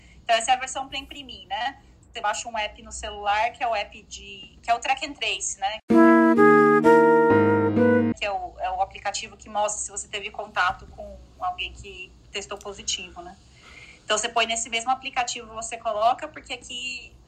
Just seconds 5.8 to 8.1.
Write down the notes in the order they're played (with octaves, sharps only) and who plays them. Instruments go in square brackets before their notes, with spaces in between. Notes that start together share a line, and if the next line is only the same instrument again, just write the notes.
[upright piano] A#3 [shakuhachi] E4
[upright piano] D#3 [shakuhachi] G#4
[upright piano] E4 [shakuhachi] A#4
[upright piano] G#2
[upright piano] A#3 [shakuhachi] B4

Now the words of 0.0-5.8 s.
Então essa é a versão para imprimir, né? Você baixa um app no celular, que é o app de. que é o Track and Trace, né?